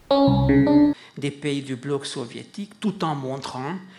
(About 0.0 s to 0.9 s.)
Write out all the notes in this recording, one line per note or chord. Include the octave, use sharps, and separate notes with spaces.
C#4
C2
C#3
D4